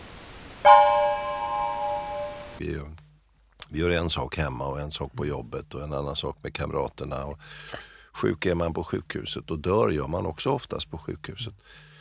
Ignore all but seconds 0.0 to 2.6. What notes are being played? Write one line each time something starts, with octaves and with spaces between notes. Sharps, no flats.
D5 G#5 A#5 C6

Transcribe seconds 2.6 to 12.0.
Mm. Vi, vi gör en sak hemma och en sak på jobbet och en annan sak med kamraterna. Och sjuk är man på sjukhuset och dör gör man också oftast på sjukhuset.